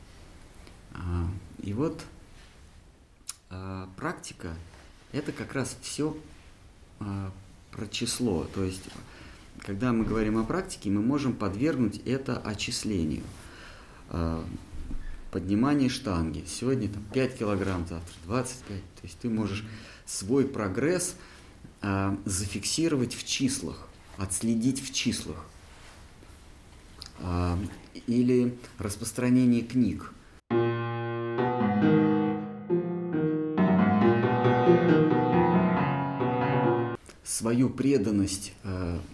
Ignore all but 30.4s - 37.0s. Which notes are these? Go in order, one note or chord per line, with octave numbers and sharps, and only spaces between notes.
A#2
B2
G#2
D#3
F3
D#3
F#2
F#2
G#2
A#2
B2
B2
F3
D#3
B2
F2
F#2
C#3
B2
C#3
B2
A#2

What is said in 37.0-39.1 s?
Свою преданность э,